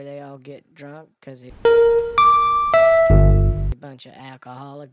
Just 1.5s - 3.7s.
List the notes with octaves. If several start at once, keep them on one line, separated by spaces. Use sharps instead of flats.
A#4
D6
E5
G1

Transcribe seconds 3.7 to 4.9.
a bunch of alcoholic